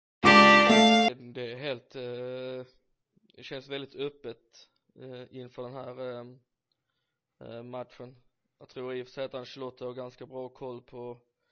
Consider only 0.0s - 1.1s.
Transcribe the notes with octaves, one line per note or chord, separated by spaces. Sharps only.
C#2 D4 G4 D6
A3 F5